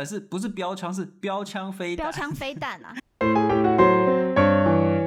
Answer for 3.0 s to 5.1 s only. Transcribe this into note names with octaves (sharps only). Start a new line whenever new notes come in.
A2 C5 C6
G#4 G#5
A2 G4 G5
F#4 F#5
F#3 C5 C6
C4
G2 C#5 C#6
E3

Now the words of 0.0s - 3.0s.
是不是标枪？是标枪飞弹？标枪飞弹啊！